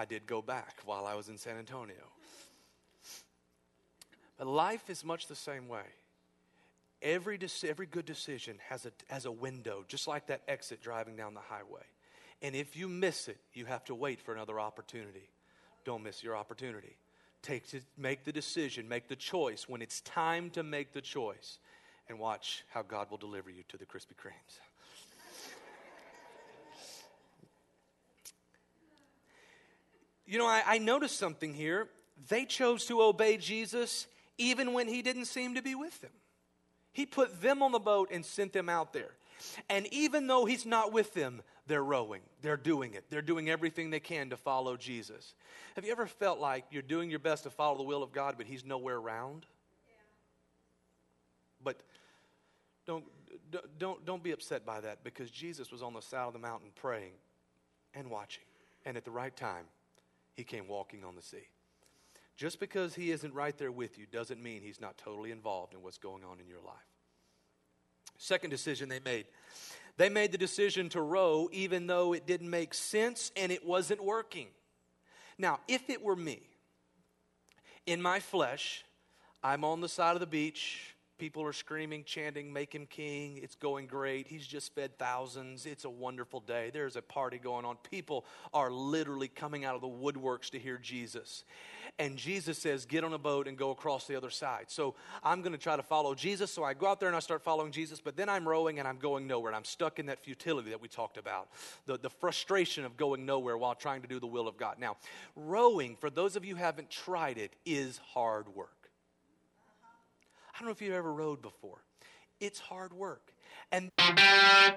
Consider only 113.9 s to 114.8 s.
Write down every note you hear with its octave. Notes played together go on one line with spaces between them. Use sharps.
F3
G3